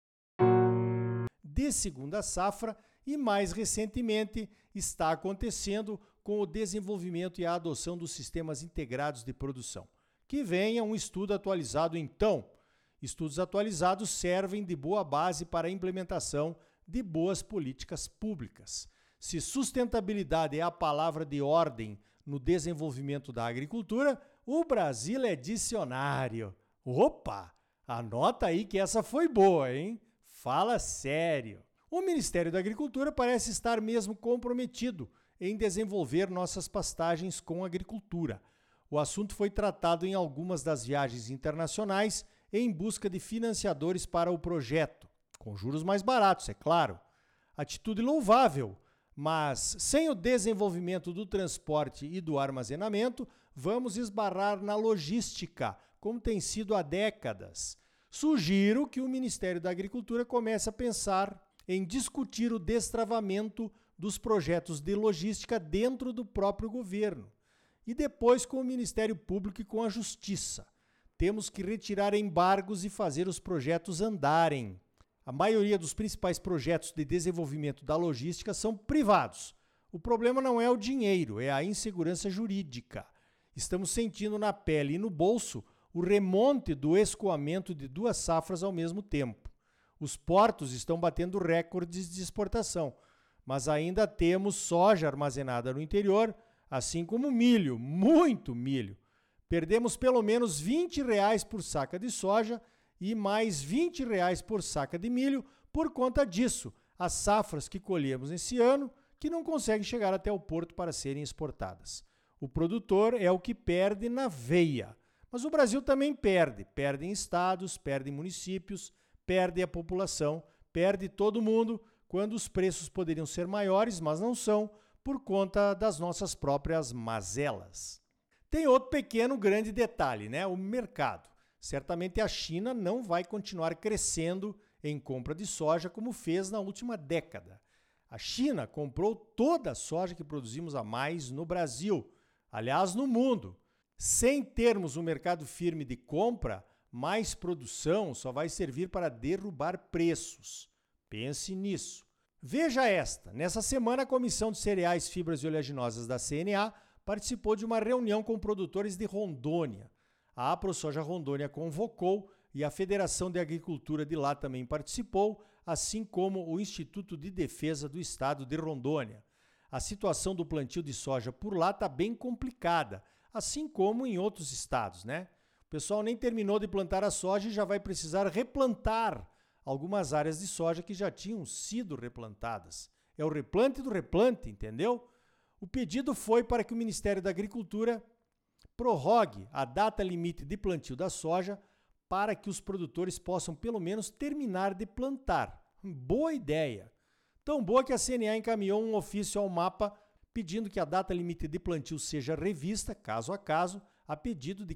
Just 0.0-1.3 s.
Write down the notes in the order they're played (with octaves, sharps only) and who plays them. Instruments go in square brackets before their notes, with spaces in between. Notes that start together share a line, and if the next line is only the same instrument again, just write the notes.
[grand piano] A#2 F#3 F#4